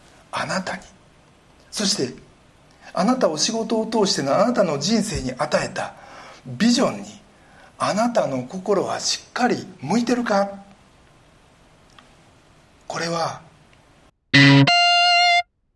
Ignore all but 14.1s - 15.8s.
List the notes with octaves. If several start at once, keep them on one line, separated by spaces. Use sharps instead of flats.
C#3
F5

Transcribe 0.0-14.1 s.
あなたにそしてあなたを仕事を通してのあなたの人生に与えたビジョンにあなたの心はしっかり向いてるかこれは